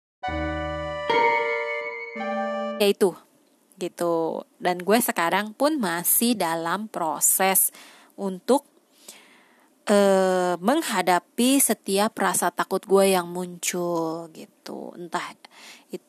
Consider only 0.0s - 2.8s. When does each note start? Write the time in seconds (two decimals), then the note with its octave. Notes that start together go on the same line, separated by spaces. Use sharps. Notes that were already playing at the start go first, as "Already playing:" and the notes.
0.23 D#2 D5 F#5 B5
1.10 A#4 C7 C#7
2.15 A3 D5 G5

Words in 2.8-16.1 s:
ya itu gitu. Dan gue sekarang pun masih dalam proses untuk uh, menghadapi setiap rasa takut gue yang muncul gitu. Entah it,